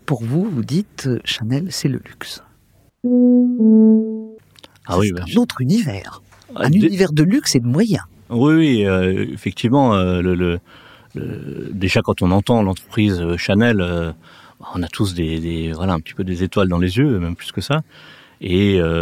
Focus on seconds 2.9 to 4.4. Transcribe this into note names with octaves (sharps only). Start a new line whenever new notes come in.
B3
A3